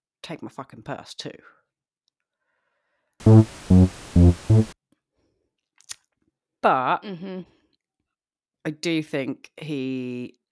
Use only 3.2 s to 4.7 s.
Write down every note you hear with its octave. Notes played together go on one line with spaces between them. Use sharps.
A2
F#2
F2
A2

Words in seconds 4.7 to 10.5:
But Mm-hmm. I do think he